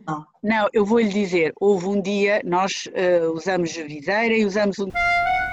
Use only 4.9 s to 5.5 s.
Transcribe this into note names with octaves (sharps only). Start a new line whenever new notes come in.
F5
F#5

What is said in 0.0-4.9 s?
Não. Não, eu vou lhe dizer, houve um dia, nós uh, usamos viseira e usamos um